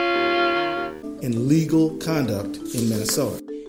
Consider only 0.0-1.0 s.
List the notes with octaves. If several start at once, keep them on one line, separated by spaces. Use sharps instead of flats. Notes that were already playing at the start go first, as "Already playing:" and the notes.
Already playing: C#4 F4
D#2
D#2
D#3
D#2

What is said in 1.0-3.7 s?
in legal conduct in Minnesota